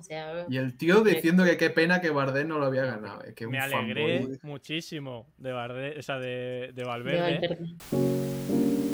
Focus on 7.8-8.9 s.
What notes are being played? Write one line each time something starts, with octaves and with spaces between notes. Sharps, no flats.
C#3 F#3 A#3 C#4
D3 G3 A#3 C#4 F4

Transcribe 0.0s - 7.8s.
O sea, y el tío diciendo que qué pena que Valverde no lo había ganado. Eh, me alegré muchísimo de, Valverde, o sea, de, Valverde,